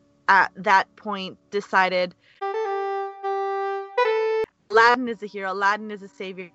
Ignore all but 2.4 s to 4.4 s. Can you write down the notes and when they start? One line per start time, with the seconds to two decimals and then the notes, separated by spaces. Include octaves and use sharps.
2.42 G4
2.54 A4
2.65 G4
3.24 G4
3.98 B4
4.05 A4